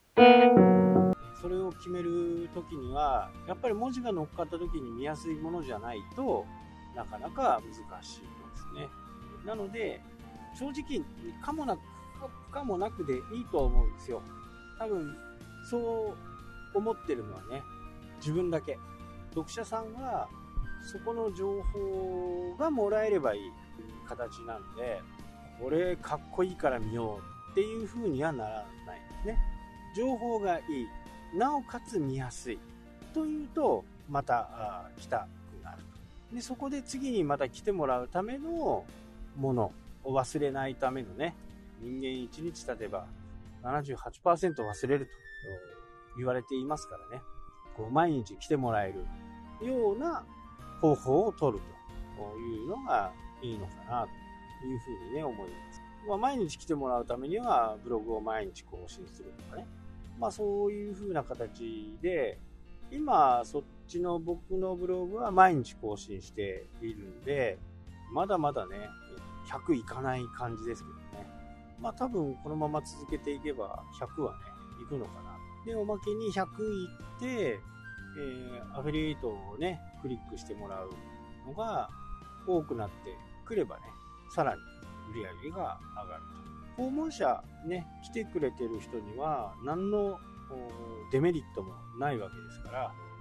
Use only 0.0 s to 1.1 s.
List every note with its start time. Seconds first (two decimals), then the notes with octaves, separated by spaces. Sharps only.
0.18 A#3 B3
0.57 F#3
0.96 F#3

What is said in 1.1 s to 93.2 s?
それを決めるときには、やっぱり文字が乗っかったときに見やすいものじゃないとなかなか難しいですね。なので、正直、かもなく、かもなくでいいとは思うんですよ。多分、そう思ってるのはね、自分だけ。読者さんは、そこの情報がもらえればいい形なんで、これかっこいいから見ようっていう風にはならないですね。情報がいい。なおかつ見やすい。というと、また来たくなる。で、そこで次にまた来てもらうためのものを忘れないためのね、人間1日経てば 78%忘れると 言われていますからね。こう毎日来てもらえるような方法を取るというのがいいのかなというふうにね、思います。まあ、毎日来てもらうためには、ブログを毎日更新するとかね。まあ、そういうふうな形で、今、そっちの僕のブログは毎日更新しているんで、まだまだね、100いかない感じですけどね。まあ多分このまま続けていけば100はね、いくのかな。で、おまけに100いって、えー、アフィリエイトをね、クリックしてもらう のが多くなってくればね、さらに売り上げが上がると。訪問者ね、来てくれてる人には何のデメリットもないわけですから、